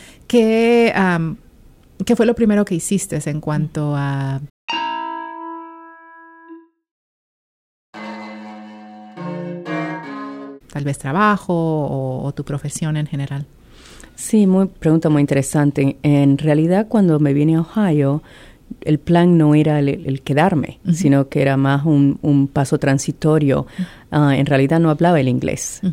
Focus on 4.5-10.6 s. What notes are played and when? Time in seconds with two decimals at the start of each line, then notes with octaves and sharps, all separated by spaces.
4.70 E4 A#5
7.94 G#2
9.17 D3 F3
9.65 D#3 E3 F#3 A#3
10.03 A2 C#3 G#3